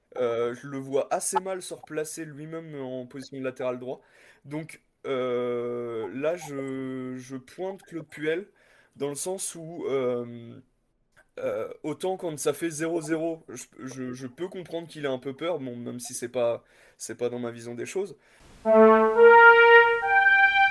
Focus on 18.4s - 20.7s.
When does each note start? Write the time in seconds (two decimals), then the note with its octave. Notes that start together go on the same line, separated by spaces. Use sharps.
18.65 A3
19.15 A#4
20.02 G5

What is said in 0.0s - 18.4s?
euh, je le vois assez mal se replacer lui-même en position de latéral droit. Donc euh, là, je, je pointe Claude Puel dans le sens où euh, autant quand ça fait 0-0, je, je- je peux comprendre qu'il a un peu peur, bon, même si c'est pas, c'est pas dans ma vision des choses.